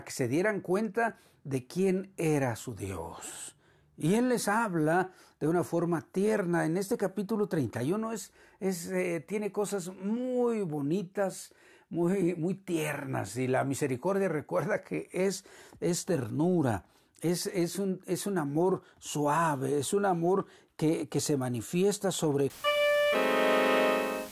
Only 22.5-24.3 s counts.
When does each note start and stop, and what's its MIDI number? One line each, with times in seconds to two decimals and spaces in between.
22.65 23.11 74
23.13 24.24 54
23.13 24.24 56
23.13 24.24 57
23.13 24.24 60
23.13 24.24 63